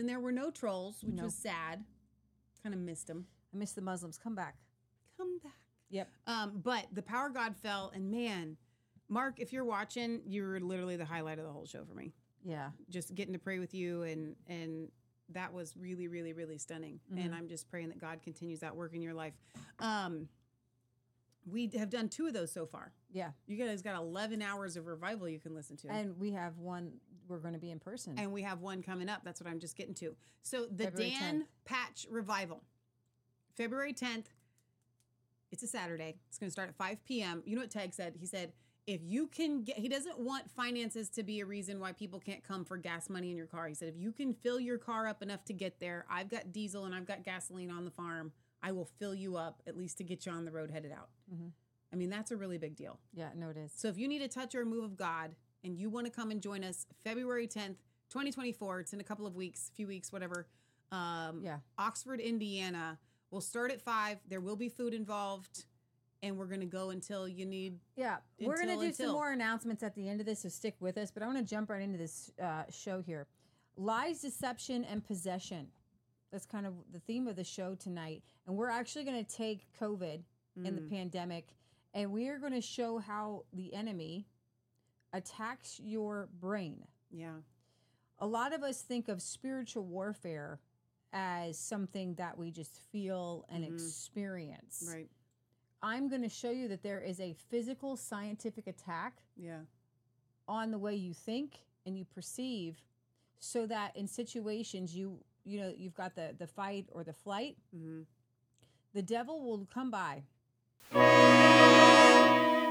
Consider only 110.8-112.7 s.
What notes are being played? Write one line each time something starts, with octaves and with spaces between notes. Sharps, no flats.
B2 B3 D#4 E4 C#5 D#5 B5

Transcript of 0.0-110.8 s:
and there were no trolls, which was sad. Kind of missed them. I miss the Muslims. Come back. Come back. Yep. Um, but the power god fell, and man, Mark, if you're watching, you're literally the highlight of the whole show for me. Yeah. Just getting to pray with you, and and that was really, really, really stunning. And I'm just praying that God continues that work in your life. Um, we have done two of those so far. Yeah. You guys got 11 hours of revival you can listen to. And we have one. We're going to be in person. and we have one coming up. That's what I'm just getting to. So the February Dan 10th. Patch Revival, February 10th. It's a Saturday. It's going to start at 5 p.m. You know what Tag said? He said, if you can get, he doesn't want finances to be a reason why people can't come for gas money in your car. He said, if you can fill your car up enough to get there, I've got diesel and I've got gasoline on the farm. I will fill you up at least to get you on the road headed out. I mean, that's a really big deal. yeah. No, it is. So if you need a touch or a move of God and you want to come and join us February 10th, 2024, it's in a couple of weeks, few weeks, whatever. Um, Yeah. Oxford, Indiana. We'll start at five. There will be food involved, and we're going to go until you need. Yeah, we're going to Until- do some more announcements at the end of this, so stick with us. But I want to jump right into this uh, show here lies, deception, and possession. That's kind of the theme of the show tonight. And we're actually going to take COVID and Mm. the pandemic, and we are going to show how the enemy attacks your brain Yeah. A lot of us think of spiritual warfare as something that we just feel and experience. Right. I'm going to show you that there is a physical scientific attack Yeah. on the way you think and you perceive so that in situations you you know you've got the the fight or the flight mm-hmm. the devil will come by